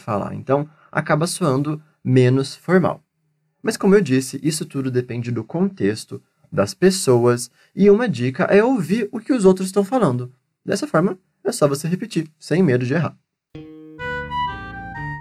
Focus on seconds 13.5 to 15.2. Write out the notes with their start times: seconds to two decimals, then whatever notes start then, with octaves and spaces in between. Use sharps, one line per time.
13.55 D#3
13.99 F1 D2 B4
14.30 B5
14.48 A#1 F2 G#2 G4
14.73 G5
14.95 G#1 D2 D3 A#5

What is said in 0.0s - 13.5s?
falar, então acaba soando menos formal. Mas como eu disse, isso tudo depende do contexto, das pessoas, e uma dica é ouvir o que os outros estão falando. Dessa forma, é só você repetir, sem medo de errar.